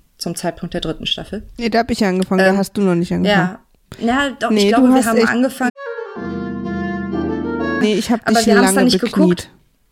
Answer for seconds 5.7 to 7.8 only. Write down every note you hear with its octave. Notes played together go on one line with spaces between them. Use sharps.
C#5
A#4
A4
G4
F1 E2 E3 G3 A#3 F4
F1 E2 E3 G3 A#3 F4
E2 E3 A3 D4 F4 G4
A4
A#4
E3 A3 D4 F4 C#5